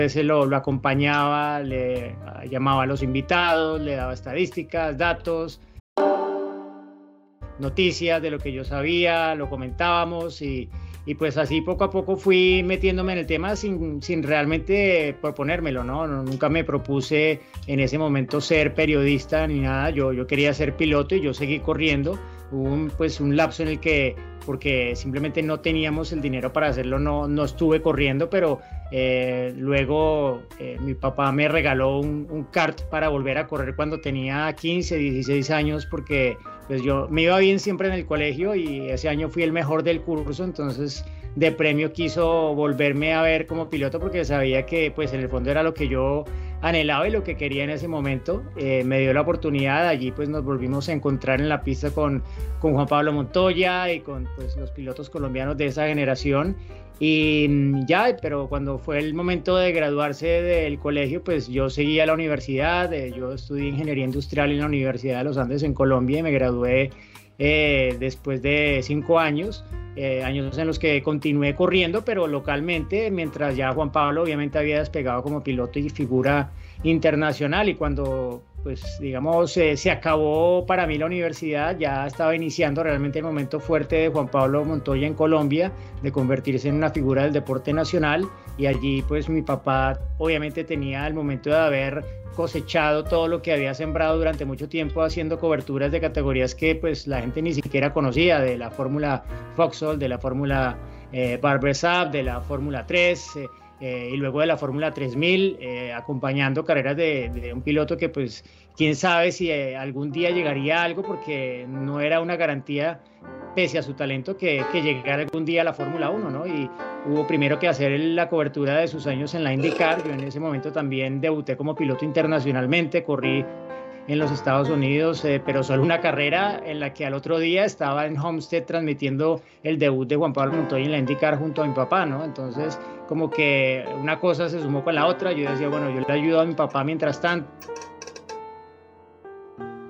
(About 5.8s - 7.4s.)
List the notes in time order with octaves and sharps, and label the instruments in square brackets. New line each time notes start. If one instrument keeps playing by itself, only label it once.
[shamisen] G3 D4 G4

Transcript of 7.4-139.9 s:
noticias de lo que yo sabía, lo comentábamos y, y pues así poco a poco fui metiéndome en el tema sin, sin realmente proponérmelo, ¿no? Nunca me propuse en ese momento ser periodista ni nada, yo, yo quería ser piloto y yo seguí corriendo. Hubo pues un lapso en el que, porque simplemente no teníamos el dinero para hacerlo, no, no estuve corriendo, pero eh, luego eh, mi papá me regaló un, un, kart para volver a correr cuando tenía 15, 16 años, porque pues yo me iba bien siempre en el colegio y ese año fui el mejor del curso, entonces de premio quiso volverme a ver como piloto porque sabía que pues en el fondo era lo que yo anhelaba y lo que quería en ese momento. Eh, me dio la oportunidad, allí pues nos volvimos a encontrar en la pista con, con Juan Pablo Montoya y con pues, los pilotos colombianos de esa generación. Y mm, ya, pero cuando fue el momento de graduarse del colegio, pues yo seguí a la universidad, eh, yo estudié ingeniería industrial en la Universidad de los Andes en Colombia y me gradué eh, después de cinco años. Eh, años en los que continué corriendo, pero localmente, mientras ya Juan Pablo obviamente había despegado como piloto y figura internacional y cuando pues digamos eh, se acabó para mí la universidad, ya estaba iniciando realmente el momento fuerte de Juan Pablo Montoya en Colombia, de convertirse en una figura del deporte nacional y allí pues mi papá obviamente tenía el momento de haber cosechado todo lo que había sembrado durante mucho tiempo haciendo coberturas de categorías que pues la gente ni siquiera conocía, de la Fórmula Foxhole, de la Fórmula eh, de la Fórmula 3 eh, eh, y luego de la Fórmula 3000, eh, acompañando carreras de, de, un piloto que pues quién sabe si algún día llegaría a algo porque no era una garantía pese a su talento, que, que llegara algún día a la Fórmula 1, ¿no? Y hubo primero que hacer la cobertura de sus años en la IndyCar. Yo en ese momento también debuté como piloto internacionalmente, corrí en los Estados Unidos, eh, pero solo una carrera en la que al otro día estaba en Homestead transmitiendo el debut de Juan Pablo Montoya en la IndyCar junto a mi papá, ¿no? Entonces, como que una cosa se sumó con la otra. Yo decía, bueno, yo le ayudo a mi papá mientras tanto